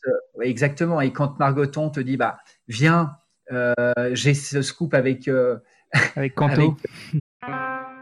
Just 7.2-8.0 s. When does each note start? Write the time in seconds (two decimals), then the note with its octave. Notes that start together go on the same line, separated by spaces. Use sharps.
7.43 B3
7.48 C#3
7.53 C4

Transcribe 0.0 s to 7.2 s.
Euh, exactement. Et quand Margoton te dit bah viens, euh, j'ai ce scoop avec avec Canto